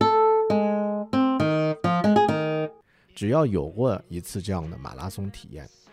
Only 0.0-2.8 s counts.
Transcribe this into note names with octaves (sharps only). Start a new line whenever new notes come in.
A4
G#3
C4
D#3
F3
G#3
G#4
D#3